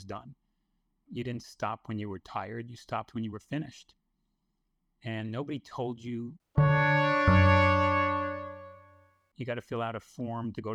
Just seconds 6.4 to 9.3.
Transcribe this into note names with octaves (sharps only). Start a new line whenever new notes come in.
D3 D4 C#5
F#2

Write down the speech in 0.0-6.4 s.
done. You didn't stop when you were tired. You stopped when you were finished and nobody told you